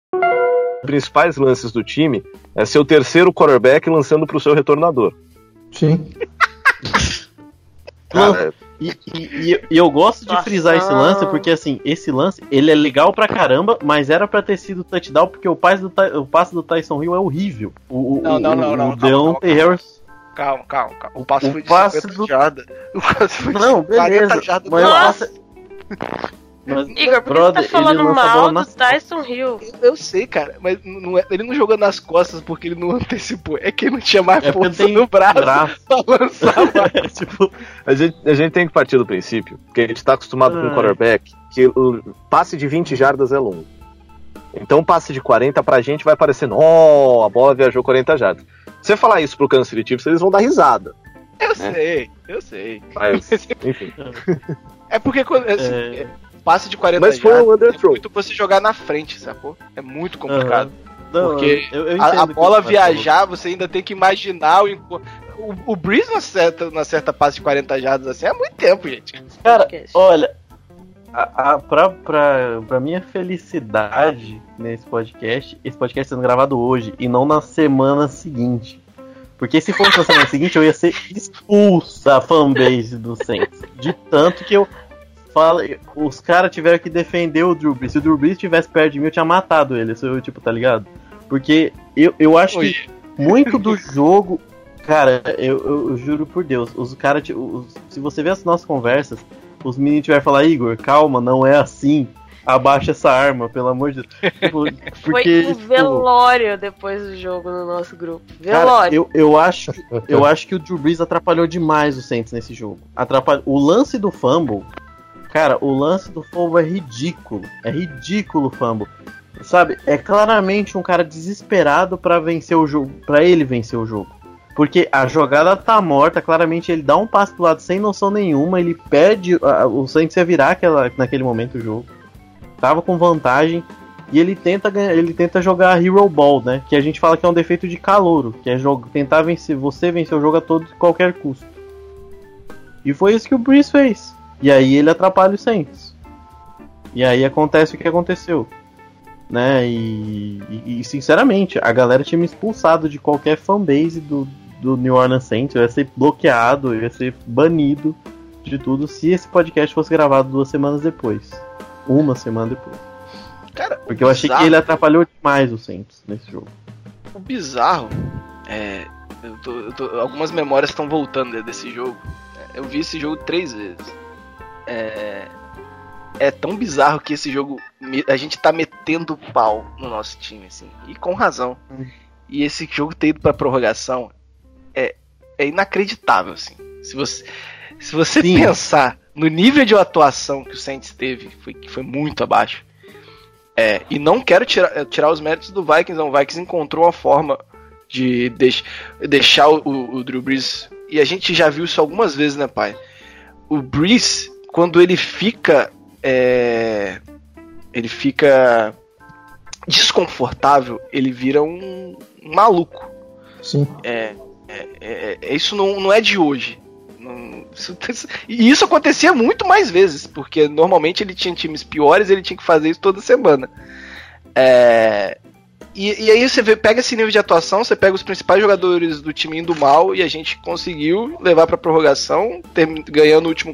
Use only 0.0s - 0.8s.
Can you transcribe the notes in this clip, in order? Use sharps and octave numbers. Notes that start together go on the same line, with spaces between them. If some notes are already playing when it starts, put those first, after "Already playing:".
F#4
F5
B4